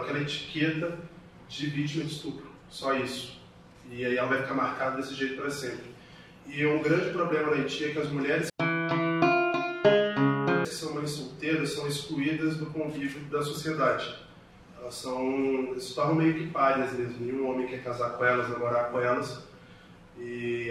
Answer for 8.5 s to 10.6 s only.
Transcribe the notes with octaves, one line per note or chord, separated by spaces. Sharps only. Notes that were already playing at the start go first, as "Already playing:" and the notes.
E3
E3
F4
F4
G#3
C#3
F3